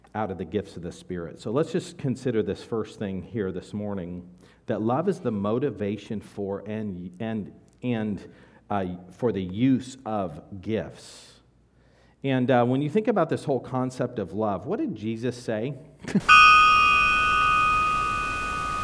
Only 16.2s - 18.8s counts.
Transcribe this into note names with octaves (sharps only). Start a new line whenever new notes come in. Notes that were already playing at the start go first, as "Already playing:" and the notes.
D6 D#6 F#6 D#7 E7 G7